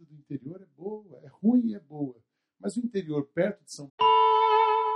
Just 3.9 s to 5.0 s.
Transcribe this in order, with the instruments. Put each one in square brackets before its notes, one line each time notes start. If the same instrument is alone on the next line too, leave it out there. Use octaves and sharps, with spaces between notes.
[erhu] A4 [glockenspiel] B5